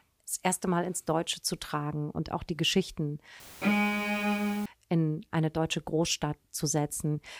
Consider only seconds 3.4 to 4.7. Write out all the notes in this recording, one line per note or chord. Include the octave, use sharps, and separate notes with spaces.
G#3